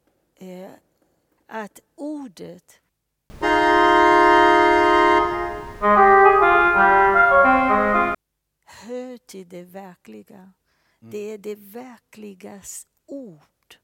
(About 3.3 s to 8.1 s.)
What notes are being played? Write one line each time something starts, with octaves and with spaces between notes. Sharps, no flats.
D#4 F4 G#4 A#5 C6
G#3
G4
G#4
F4
G3
F5
C#5
C4
G#3
F4